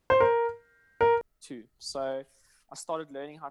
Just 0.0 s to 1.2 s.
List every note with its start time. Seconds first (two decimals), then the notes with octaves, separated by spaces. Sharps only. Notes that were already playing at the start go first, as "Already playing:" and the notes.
0.10 C5
0.20 A#4
1.01 A#4